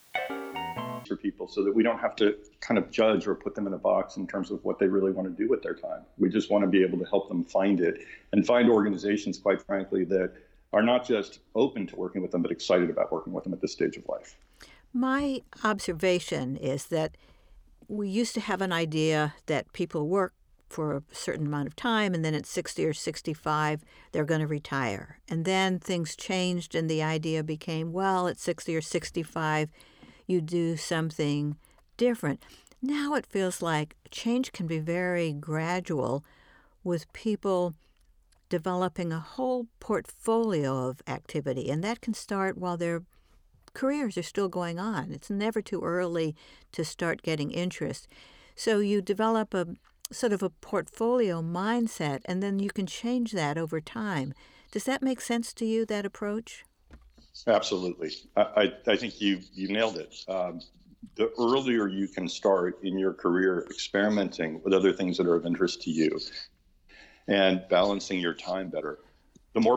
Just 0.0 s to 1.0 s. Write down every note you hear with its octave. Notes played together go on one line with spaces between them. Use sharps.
C5 D5 E5 F#5
C#4 G4 A#4
E2 F#5 A#5
B2 A3 C6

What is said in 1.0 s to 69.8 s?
for people so that we don't have to kind of judge or put them in a box in terms of what they really want to do with their time. We just want to be able to help them find it and find organizations, quite frankly, that are not just open to working with them, but excited about working with them at this stage of life. My observation is that we used to have an idea that people work for a certain amount of time, and then at 60 or 65, they're going to retire. And then things changed, and the idea became well, at 60 or 65, you do something different. Now it feels like change can be very gradual with people developing a whole portfolio of activity, and that can start while their careers are still going on. It's never too early to start getting interest. So you develop a, sort of a portfolio mindset, and then you can change that over time. Does that make sense to you, that approach? Absolutely. I, I think you, you nailed it. Um, the earlier you can start in your career experimenting with other things that are of interest to you and balancing your time better, the more